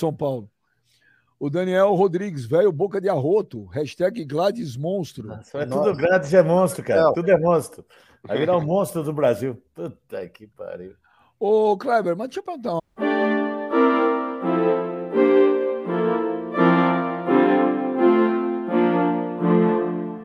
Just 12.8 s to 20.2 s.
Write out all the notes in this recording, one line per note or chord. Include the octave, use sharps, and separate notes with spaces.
A3 D4 G4 D5
C4 E4 A#4 D5
F3 C4 E4 A4
A#3 D4 G4 C5
F3 A#3 E4 A4
F3 C4 E4 A#4 D5
D3 G3 C4 F4
A3 C4 F4
F3 A#3 D4
D3 F3 A3 D4